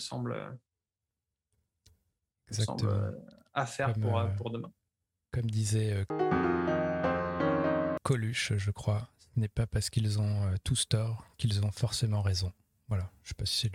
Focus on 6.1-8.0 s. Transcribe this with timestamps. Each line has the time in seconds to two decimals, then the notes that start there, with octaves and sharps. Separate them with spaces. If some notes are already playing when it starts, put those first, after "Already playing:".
Already playing: D#3 G#4
6.19 F#4
6.31 F2
6.43 F4
6.67 D#3 D#4
7.03 F2 C4
7.40 D#3 C#4
7.64 D#4